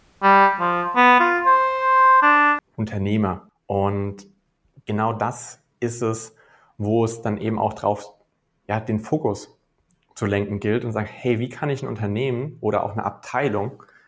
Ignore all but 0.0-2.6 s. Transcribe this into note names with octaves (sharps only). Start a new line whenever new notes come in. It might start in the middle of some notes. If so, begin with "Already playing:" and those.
G3
F3
B3
F4
C5
D4